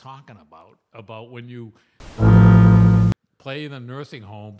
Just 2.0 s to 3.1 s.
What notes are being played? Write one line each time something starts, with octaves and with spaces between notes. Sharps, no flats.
A1 F3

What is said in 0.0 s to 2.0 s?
talking about. About when you